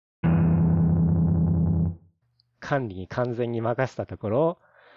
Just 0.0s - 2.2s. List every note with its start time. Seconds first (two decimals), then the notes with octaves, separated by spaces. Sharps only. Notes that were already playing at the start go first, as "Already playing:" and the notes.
0.24 F#1 E2 G2 E3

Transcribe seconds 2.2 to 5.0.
管理に完全に任せたところ、